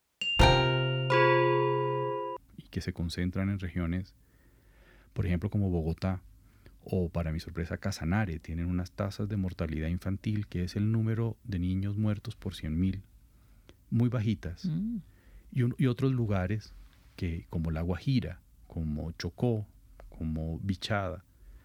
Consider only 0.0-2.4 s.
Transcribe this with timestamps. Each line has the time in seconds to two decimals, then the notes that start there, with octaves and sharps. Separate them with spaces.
0.21 F7
0.39 C3 F3 A#4 G5
1.10 F4 G#4 C5 B5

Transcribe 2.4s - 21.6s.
y que se concentran en regiones, por ejemplo, como Bogotá, o para mi sorpresa Casanare, tienen unas tasas de mortalidad infantil, que es el número de niños muertos por 100.000, muy bajitas. Mm. y, otros lugares que como La Guajira, como Chocó, como Bichada,